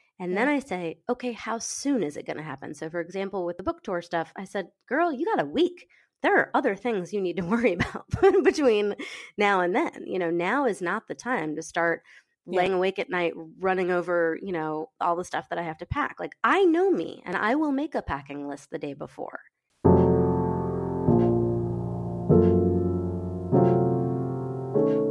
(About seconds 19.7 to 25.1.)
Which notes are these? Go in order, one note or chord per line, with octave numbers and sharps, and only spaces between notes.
F1 F2 C3 F#3 A3
A#1 A#2 F3
F#2 F3 A#3 F4 A4
C3 F#3 A3 C4 F4
D#3 A3 C#4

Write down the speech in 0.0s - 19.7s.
And then I say, okay, how soon is it going to happen? So, for example, with the book tour stuff, I said, girl, you got a week. There are other things you need to worry about between now and then. You know, now is not the time to start Yeah. laying awake at night, running over, you know, all the stuff that I have to pack. Like, I know me and I will make a packing list the day before